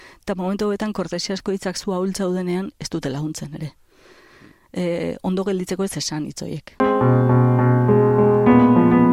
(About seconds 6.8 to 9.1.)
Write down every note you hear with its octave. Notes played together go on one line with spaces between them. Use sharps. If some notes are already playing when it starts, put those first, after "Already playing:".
Already playing: G#3 C4
B2
B2
B2
G#3
G#3
A#2 B3
F3
B3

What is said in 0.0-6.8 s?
Eta momentu hobetan kortesiazko hitzak zu ahultza udenean ez dute laguntzen ere. E, ondo gelditzeko ez esan hitz horiek.